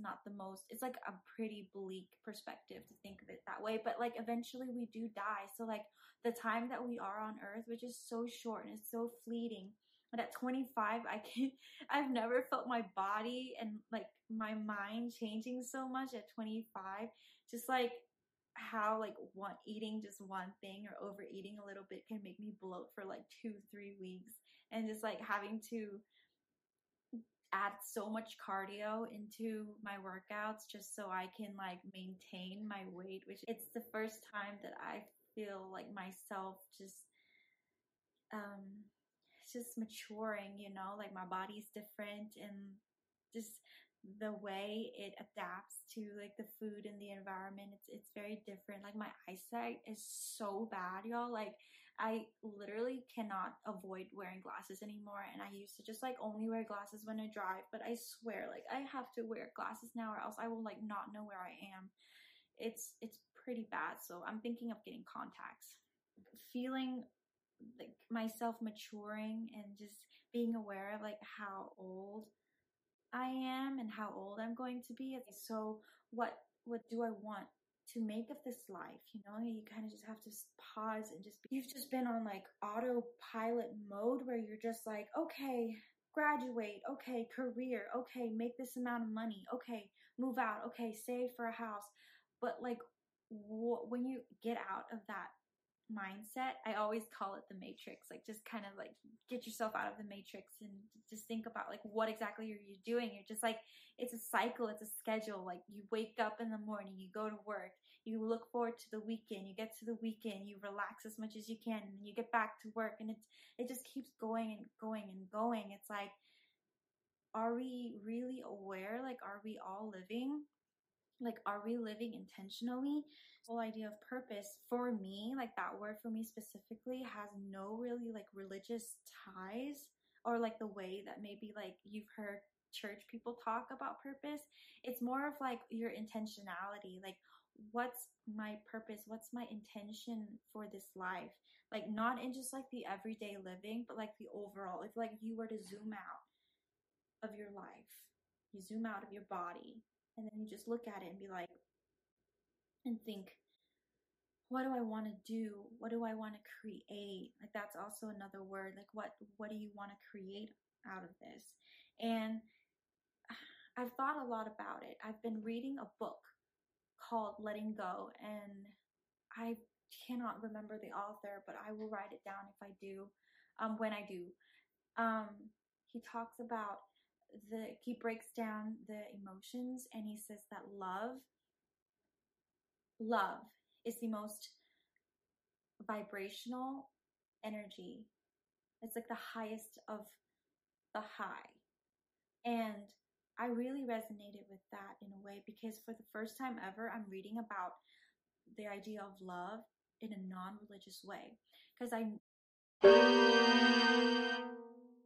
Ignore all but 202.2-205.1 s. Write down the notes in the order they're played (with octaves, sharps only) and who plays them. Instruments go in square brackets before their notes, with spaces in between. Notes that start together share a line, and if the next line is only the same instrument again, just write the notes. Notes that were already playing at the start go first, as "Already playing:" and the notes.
[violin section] A#3 B3 G6 [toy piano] G4 D5